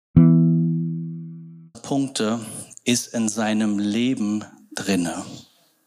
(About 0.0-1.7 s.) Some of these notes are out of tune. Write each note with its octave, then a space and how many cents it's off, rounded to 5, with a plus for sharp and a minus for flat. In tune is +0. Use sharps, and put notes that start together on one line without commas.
E3 +0 B3 +0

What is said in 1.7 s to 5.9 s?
Punkte ist in seinem Leben drinne.